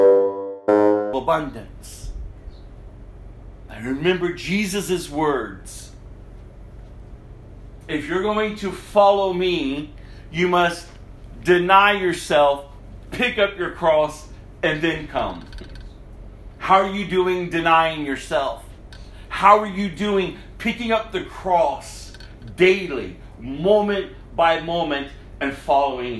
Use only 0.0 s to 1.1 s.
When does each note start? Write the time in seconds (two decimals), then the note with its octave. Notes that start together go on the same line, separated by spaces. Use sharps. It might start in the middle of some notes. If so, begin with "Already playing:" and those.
Already playing: G2
0.68 G#2